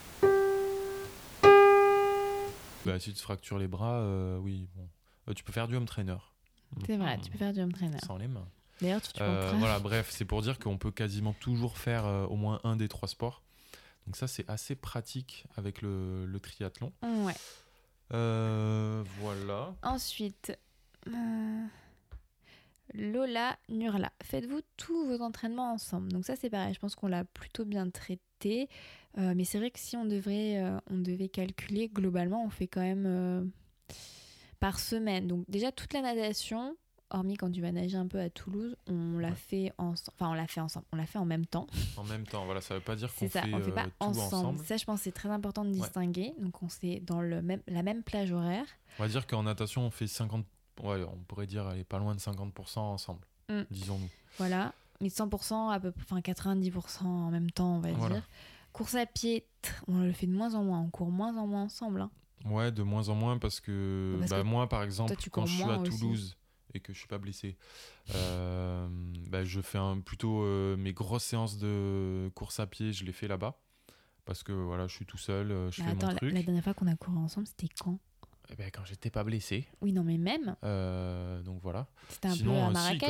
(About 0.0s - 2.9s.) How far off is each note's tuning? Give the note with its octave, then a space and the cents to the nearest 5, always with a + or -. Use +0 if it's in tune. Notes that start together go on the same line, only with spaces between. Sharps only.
G4 -5
G4 +40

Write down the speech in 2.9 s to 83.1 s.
bah si tu te fractures les bras euh, oui bon Euh, tu peux faire du home trainer C'est vrai, Mhm. tu peux faire du home trainer. sans les mains D'ailleurs, tu, tu Euh, voilà, bref, c'est pour dire qu'on peut quasiment toujours faire au moins un des trois sports. Donc ça, c'est assez pratique avec le, le triathlon. Ouais. Voilà. Ensuite, Lola Nurla. Faites-vous tous vos entraînements ensemble Donc ça, c'est pareil. Je pense qu'on l'a plutôt bien traité. Euh, mais c'est vrai que si on devrait, euh, on devait calculer globalement, on fait quand même euh, par semaine. Donc déjà toute la natation. Hormis quand tu vas nager un peu à Toulouse, on l'a Ouais. fait ensemble. Enfin, on l'a fait ensemble. On l'a fait en même temps. En même temps, voilà, ça veut pas dire qu'on fait, on fait euh, pas tout ensemble. ensemble. Ça, je pense, c'est très important de distinguer. Donc, on s'est dans le même, la même plage horaire. On va dire qu'en natation, on fait 50... Ouais, on pourrait dire, aller pas loin de 50% ensemble, Mm. disons-nous. Voilà. Mais 100% à peu près, enfin 90% en même temps, on va Voilà. dire. Course à pied, on le fait de moins en moins. On court moins en moins ensemble. hein. Ouais, de moins en moins parce que, Parce bah, que moi, par exemple, toi, quand je suis à aussi. Toulouse et que je suis pas blessé, euh, bah, je fais un, plutôt euh, mes grosses séances de course à pied, je les fais là-bas. Parce que voilà, je suis tout seul, euh, je Mais fais attends, mon la, truc. la dernière fois qu'on a couru ensemble, c'était quand? Eh ben, quand j'étais pas blessé. Oui, non, mais même, Euh, donc voilà. c'était un Sinon, peu à si, Marrakech.